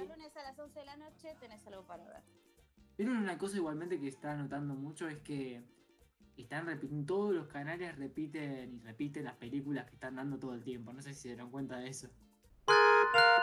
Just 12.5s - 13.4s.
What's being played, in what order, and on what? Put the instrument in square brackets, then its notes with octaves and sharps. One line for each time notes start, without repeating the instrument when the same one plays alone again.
[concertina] G#4 A#4 G#5 [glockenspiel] C6 F#6 A6
[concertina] A#4 F5 [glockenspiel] F#6 F7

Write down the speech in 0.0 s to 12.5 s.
los lunes a las 11 de la noche tenés algo para ver. Pero una cosa igualmente que está notando mucho es que están repitiendo, todos los canales repiten y repiten las películas que están dando todo el tiempo. No sé si se dieron cuenta de eso.